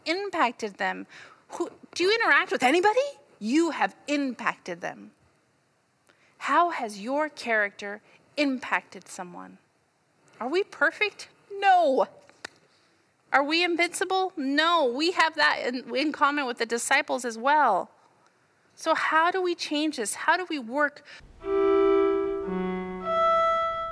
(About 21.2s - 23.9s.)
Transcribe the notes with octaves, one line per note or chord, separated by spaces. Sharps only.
E4 G4
F#3
E5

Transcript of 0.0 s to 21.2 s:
impacted them. Who, do you interact with anybody? You have impacted them. How has your character impacted someone? Are we perfect? No. Are we invincible? No, we have that in, in, common with the disciples as well. So, how do we change this? How do we work